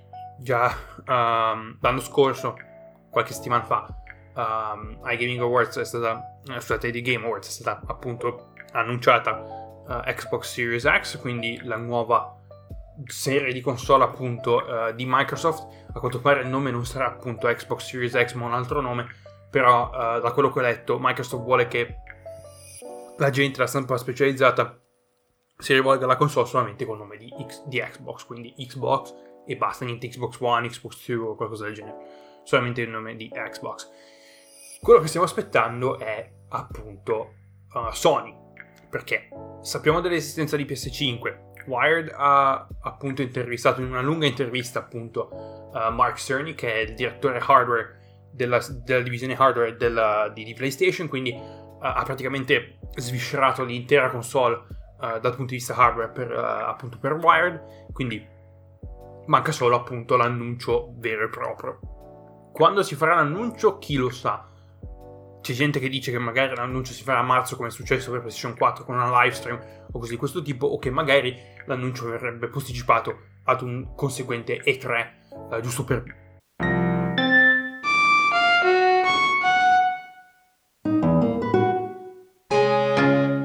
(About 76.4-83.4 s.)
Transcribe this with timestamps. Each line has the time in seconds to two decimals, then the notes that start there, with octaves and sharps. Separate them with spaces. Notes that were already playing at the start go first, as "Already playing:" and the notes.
76.60 C2 F3 A#6
77.18 C4 G5 A6
77.85 D6
78.34 F5
78.64 F#4
79.06 C#6
79.42 F#5
80.85 D#4
81.02 E2
81.21 A#3
81.42 B4
81.54 F#4
82.51 C3 G#3 G#4 C#5 G#5
82.97 C#3 F4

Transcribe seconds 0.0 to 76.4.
già um, l'anno scorso, qualche settimana fa, um, ai Gaming Awards è stata, eh, scusate, di Game Awards è stata appunto annunciata uh, Xbox Series X, quindi la nuova serie di console appunto uh, di Microsoft. A quanto pare il nome non sarà appunto Xbox Series X ma un altro nome, però uh, da quello che ho letto Microsoft vuole che la gente, la stampa specializzata, si rivolga alla console solamente con il nome di, X, di Xbox, quindi Xbox e basta, niente Xbox One, Xbox 2 o qualcosa del genere, solamente il nome di Xbox. Quello che stiamo aspettando è appunto uh, Sony, perché sappiamo dell'esistenza di PS5, Wired ha appunto intervistato in una lunga intervista appunto uh, Mark Cerny, che è il direttore hardware della, della divisione hardware della, di, di, PlayStation, quindi uh, ha praticamente sviscerato l'intera console uh, dal punto di vista hardware per, appunto per Wired, quindi manca solo appunto l'annuncio vero e proprio. Quando si farà l'annuncio, chi lo sa? C'è gente che dice che magari l'annuncio si farà a marzo come è successo per PlayStation 4 con una live stream o così di questo tipo, o che magari l'annuncio verrebbe posticipato ad un conseguente E3, eh, giusto per